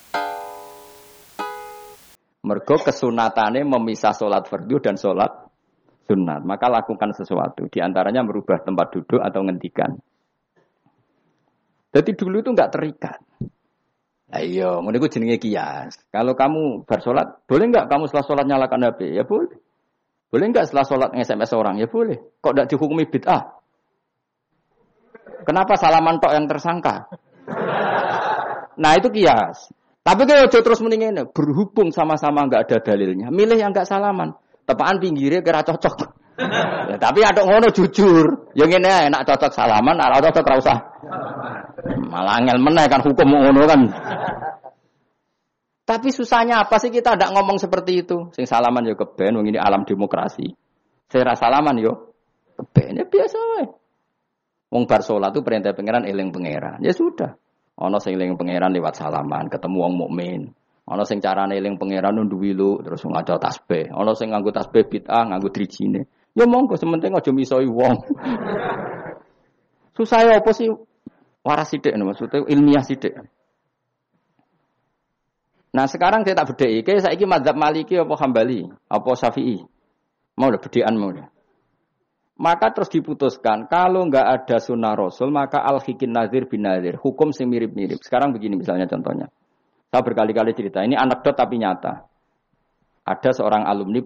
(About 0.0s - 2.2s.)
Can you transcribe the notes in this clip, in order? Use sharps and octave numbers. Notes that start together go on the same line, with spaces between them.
D4 G#4 B4 F5 G5
G#4 B4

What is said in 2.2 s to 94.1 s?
Mergo kesunatane memisah salat fardu dan salat sunat. Maka lakukan sesuatu. Di antaranya merubah tempat duduk atau ngendikan. Jadi dulu itu enggak terikat. Ayo, mau gue jenenge kias. Kalau kamu bersolat, boleh enggak kamu setelah sholat nyalakan HP? Ya boleh. Boleh enggak setelah sholat nge-SMS orang? Ya boleh. Kok enggak dihukumi bid'ah? Kenapa salaman tok yang tersangka? Nah itu kias. Tapi kalau terus mendingin berhubung sama-sama enggak ada dalilnya, milih yang enggak salaman. Tepaan pinggirnya kira cocok. Ya, tapi ada ngono jujur. Yang ini enak cocok salaman, ala cocok rausah. Malah angel kan hukum ngono kan. Tapi susahnya apa sih kita tidak ngomong seperti itu? Sing salaman yo keben, wong ini alam demokrasi. Saya salaman yo keben ya biasa. Wong bar salat itu perintah pangeran eling pangeran. Ya sudah. Ana sing eling pangeran lewat salaman, ketemu wong mukmin. Ana sing carane eling pangeran nundu wilu terus ngaco tasbih. Ana sing nganggo tasbih bid'ah, nganggo drijine. Ya monggo sementing aja misoi wong. Susah ya apa sih? Waras sithik maksudnya ilmiah sithik. Nah sekarang saya tak bedai, kayak saya ini madhab maliki apa hambali, apa syafi'i. Mau udah bedean mau udah. Maka terus diputuskan, kalau nggak ada sunnah rasul, maka al hikin nazir bin nazir. Hukum sing mirip-mirip. Sekarang begini misalnya contohnya. Saya berkali-kali cerita, ini anekdot tapi nyata. Ada seorang alumni